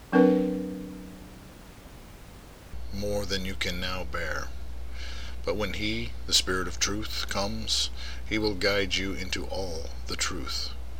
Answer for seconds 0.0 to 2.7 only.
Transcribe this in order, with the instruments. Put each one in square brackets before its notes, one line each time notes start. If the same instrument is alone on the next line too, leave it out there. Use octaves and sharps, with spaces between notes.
[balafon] F#3 C4 D4 A#4 B4